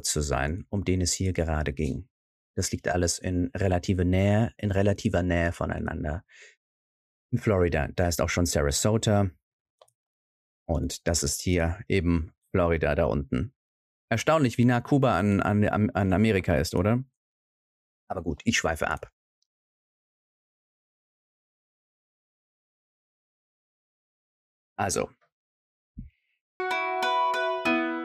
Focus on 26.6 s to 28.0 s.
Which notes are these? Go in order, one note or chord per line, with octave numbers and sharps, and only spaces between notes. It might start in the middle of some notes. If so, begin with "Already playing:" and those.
Already playing: F#4 F#5
E4
B4
B4
B3 E4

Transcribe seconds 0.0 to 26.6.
zu sein, um den es hier gerade ging. Das liegt alles in relative Nähe, in relativer Nähe voneinander. In Florida, da ist auch schon Sarasota. Und das ist hier eben Florida da unten. Erstaunlich, wie nah Kuba an, an, an Amerika ist, oder? Aber gut, ich schweife ab. Also,